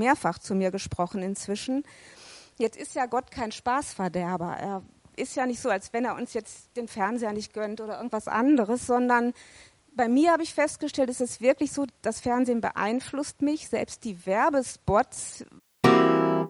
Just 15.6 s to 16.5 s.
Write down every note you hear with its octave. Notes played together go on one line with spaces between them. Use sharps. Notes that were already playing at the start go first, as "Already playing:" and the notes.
E3 G3 A#3 C4 E4 F#4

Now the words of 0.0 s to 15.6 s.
mehrfach zu mir gesprochen inzwischen. Jetzt ist ja Gott kein Spaßverderber. Er ist ja nicht so, als wenn er uns jetzt den Fernseher nicht gönnt oder irgendwas anderes, sondern bei mir habe ich festgestellt, es ist wirklich so, das Fernsehen beeinflusst mich, selbst die Werbespots,